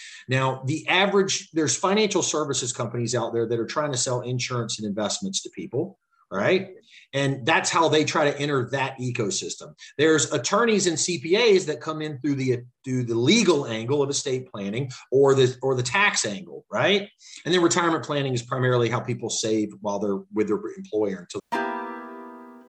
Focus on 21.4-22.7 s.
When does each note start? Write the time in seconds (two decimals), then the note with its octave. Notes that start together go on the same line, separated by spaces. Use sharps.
21.52 A#3 B3 E4 G4